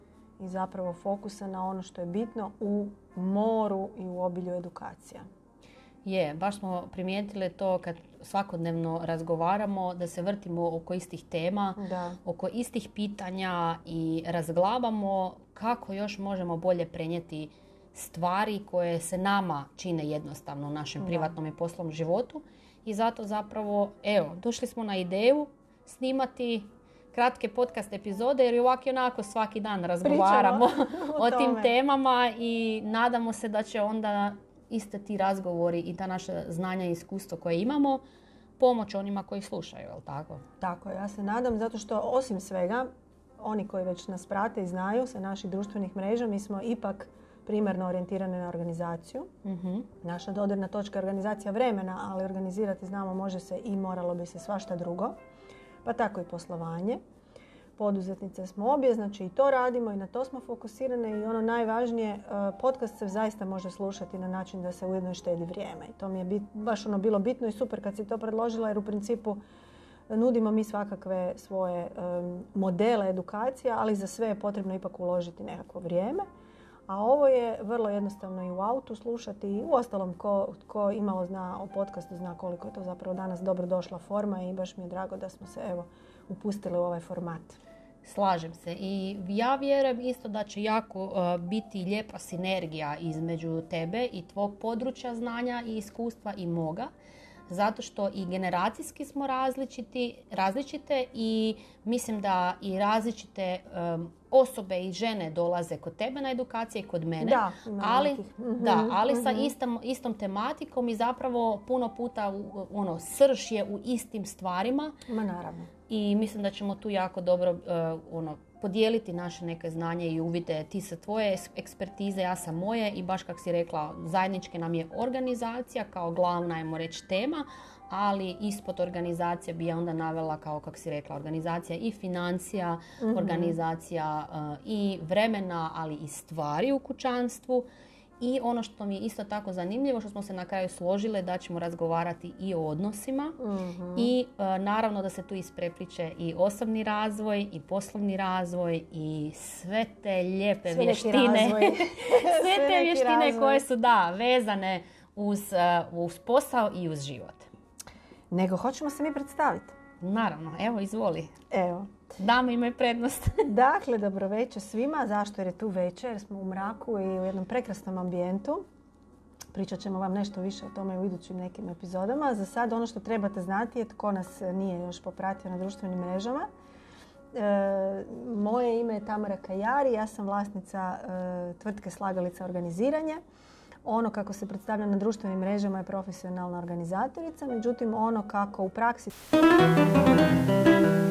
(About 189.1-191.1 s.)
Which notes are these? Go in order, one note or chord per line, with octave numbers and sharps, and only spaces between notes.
D#4
E4
F4
E3 F#4
G3 D4
F2 C#4
C4
E3
D#4
C3
G3
G3 E4
E3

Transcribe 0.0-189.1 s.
i zapravo fokusa na ono što je bitno u moru i u obilju edukacija. Je, baš smo primijetile to kad svakodnevno razgovaramo da se vrtimo oko istih tema, Da. oko istih pitanja i razglabamo kako još možemo bolje prenijeti stvari koje se nama čine jednostavno u našem privatnom i poslovnom životu. I zato zapravo, evo, došli smo na ideju snimati kratke podcast epizode jer ovako i onako svaki dan razgovaramo o o tim temama i nadamo se da će onda iste ti razgovori i ta naša znanja i iskustvo koje imamo pomoć onima koji slušaju, jel tako? Tako, ja se nadam zato što osim svega, oni koji već nas prate i znaju sa naših društvenih mreža, mi smo ipak primarno orijentirane na organizaciju. Mhm. Naša dodirna točka je organizacija vremena, ali organizirati znamo može se i moralo bi se svašta drugo. Pa tako i poslovanje. Poduzetnice smo obje, znači i to radimo i na to smo fokusirane i ono najvažnije, e, podcast se zaista može slušati na način da se ujedno štedi vrijeme. I to mi je bit, baš ono bilo bitno i super kad si to predložila jer u principu nudimo mi svakakve svoje em, modele edukacija, ali za sve je potrebno ipak uložiti nekakvo vrijeme. A ovo je vrlo jednostavno i u autu slušati i u ostalom ko, ko imalo zna o podcastu zna koliko je to zapravo danas dobro došla forma i baš mi je drago da smo se evo upustili u ovaj format. Slažem se i ja vjerujem isto da će jako uh, biti lijepa sinergija između tebe i tvog područja znanja i iskustva i moga zato što i generacijski smo različiti, različite i mislim da i različite um, osobe i žene dolaze kod tebe na edukacije i kod mene. Da, ali. Mhm, da, ali sa istom, istom tematikom i zapravo puno puta u- ono, srž je u istim stvarima Ma naravno. i mislim da ćemo tu jako dobro eh, ono, podijeliti naše neke znanje i uvide. Ti sa tvoje ekspertize, ja sa moje i baš kako si rekla, zajedničke nam je organizacija kao glavna, ajmo reći, tema, ali ispod organizacije bi ja onda navela kao kako si rekla, organizacija i financija, organizacija eh, i vremena, ali i stvari u kućanstvu. I ono što mi je isto tako zanimljivo, što smo se na kraju složile da ćemo razgovarati i o odnosima i e, naravno da se tu isprepliče i osobni razvoj i poslovni razvoj i sve te lijepe Sve vještine. sve Sve te vještine razvoj. koje su da vezane uz, e, uz posao i uz život. Nego hoćemo se mi predstaviti. Naravno, evo izvoli. Evo. Dame imaju prednost. Dakle, dobro večer svima. Zašto? Jer je tu večer, jer smo u mraku i u jednom prekrasnom ambijentu. Pričat ćemo vam nešto više o tome u idućim nekim epizodama. Za sad ono što trebate znati je tko nas nije još popratio na društvenim mrežama. E, moje ime je Tamara Kajari, ja sam vlasnica e, tvrtke Slagalica organiziranje. Ono kako se predstavlja na društvenim mrežama je profesionalna organizatorica, međutim ono kako u praksi